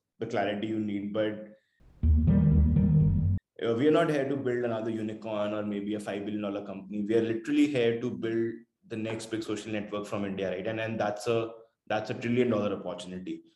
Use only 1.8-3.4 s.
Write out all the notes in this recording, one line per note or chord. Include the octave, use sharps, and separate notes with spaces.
D#2
D#3 G3
D#2
D#3 G3
F#1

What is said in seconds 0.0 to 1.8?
the clarity you need. But